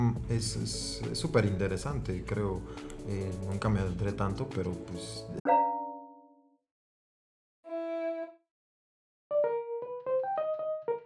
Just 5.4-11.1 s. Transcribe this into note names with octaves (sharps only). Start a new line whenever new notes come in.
C#4 D4 B4 D5 F5 A#5
E4
D5
A#4
B4
C5
G5
D#5
D#5
A#4